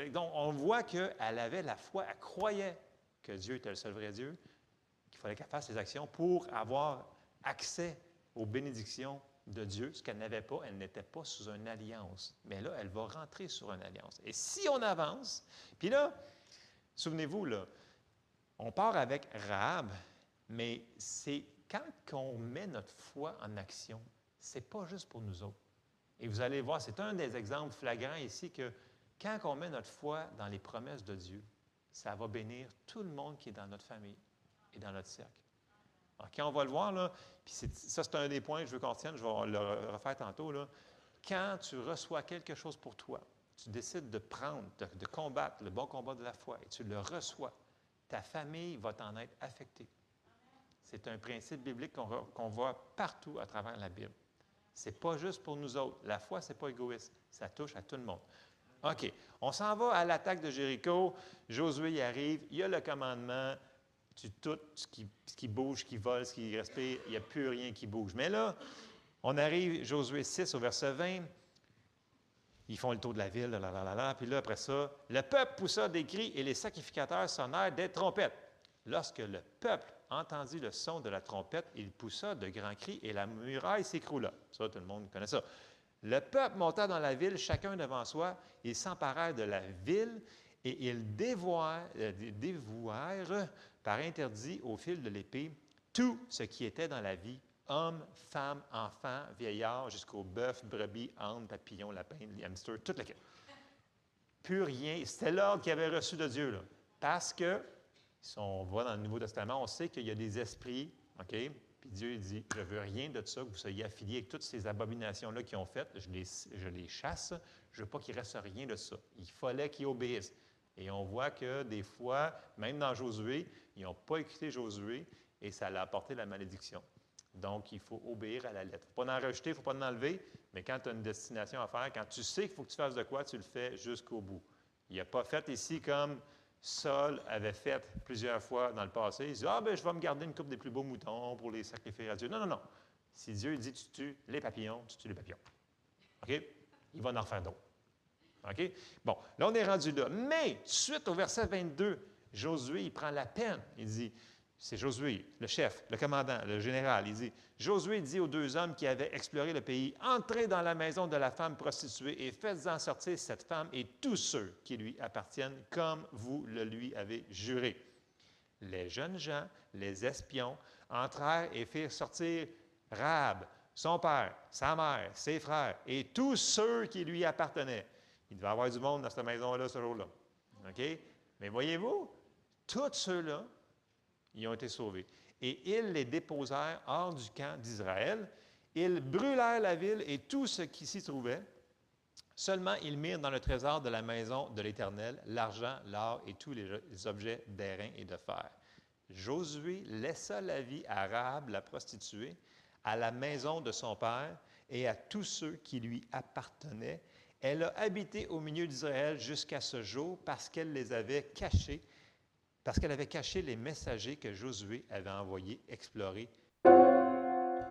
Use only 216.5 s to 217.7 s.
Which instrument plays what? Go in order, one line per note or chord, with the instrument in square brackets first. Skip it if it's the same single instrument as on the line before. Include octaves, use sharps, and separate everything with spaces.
[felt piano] C4 F4 C5 C#5 F#5